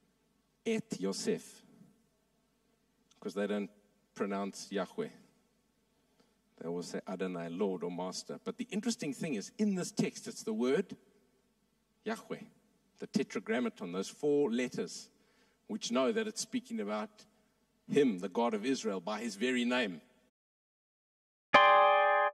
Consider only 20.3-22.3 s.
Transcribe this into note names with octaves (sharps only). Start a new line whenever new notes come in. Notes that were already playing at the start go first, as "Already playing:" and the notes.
G#4 D5 G5 C6